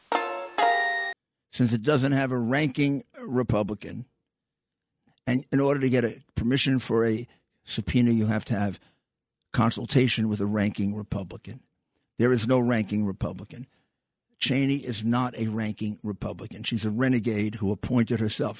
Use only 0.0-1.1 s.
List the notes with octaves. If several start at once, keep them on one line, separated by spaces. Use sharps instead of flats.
F4 A4 A#4 C5 C#5
G4 G#4 A#4 F5 B5 A#6